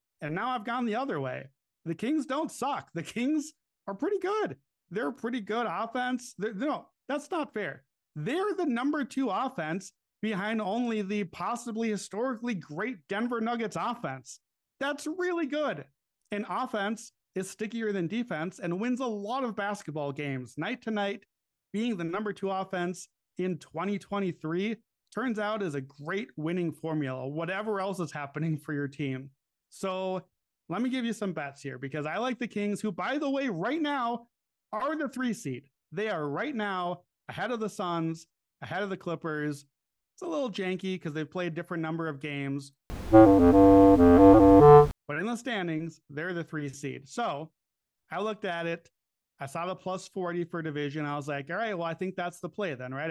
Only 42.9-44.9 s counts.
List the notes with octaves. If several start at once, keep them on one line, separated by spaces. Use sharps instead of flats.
A2
G2
F2
G2
F2
G2
A2
G2
D3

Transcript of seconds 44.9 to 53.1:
but in the standings, they're the three seed. So I looked at it. I saw the plus 40 for division. I was like, all right, well, I think that's the play then, right?